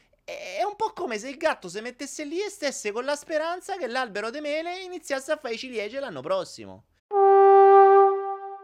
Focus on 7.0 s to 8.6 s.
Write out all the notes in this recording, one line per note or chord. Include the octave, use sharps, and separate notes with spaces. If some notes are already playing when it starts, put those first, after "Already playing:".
G4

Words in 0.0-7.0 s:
è un po' come se il gatto si mettesse lì e stesse con la speranza che l'albero de mele iniziasse a fare i ciliegie l'anno prossimo.